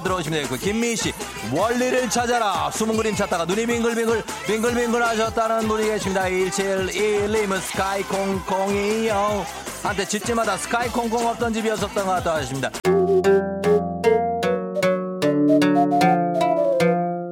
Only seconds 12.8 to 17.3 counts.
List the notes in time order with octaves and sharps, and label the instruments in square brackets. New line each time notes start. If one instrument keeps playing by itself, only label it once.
[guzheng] F2 [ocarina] F#4
[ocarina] G4
F#4
G4
F#4
[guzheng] G3 [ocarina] G4
[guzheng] F2 [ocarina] G#4
[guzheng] A#3 [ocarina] A4
[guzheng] F#3 [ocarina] B4
[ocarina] D5
[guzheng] F#3 [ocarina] C#5
[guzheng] D3 [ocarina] D5
[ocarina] D#5
[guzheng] F#3
[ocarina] F5
F5
[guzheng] F3 [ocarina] F#5
[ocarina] E5
[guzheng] E4 [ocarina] F5
[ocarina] D5
C#5
C5
[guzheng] F3 [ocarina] B4